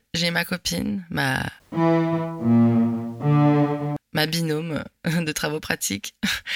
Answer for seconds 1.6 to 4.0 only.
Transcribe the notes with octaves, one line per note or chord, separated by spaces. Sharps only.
E3
A#2
D3